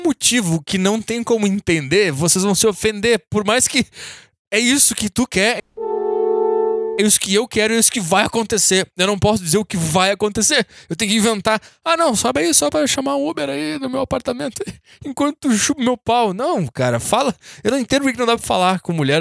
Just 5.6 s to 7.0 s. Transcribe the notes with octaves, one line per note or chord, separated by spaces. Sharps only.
A3 F#4 G#4 A4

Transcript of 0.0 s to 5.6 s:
motivo que não tem como entender, vocês vão se ofender. Por mais que é isso que tu quer,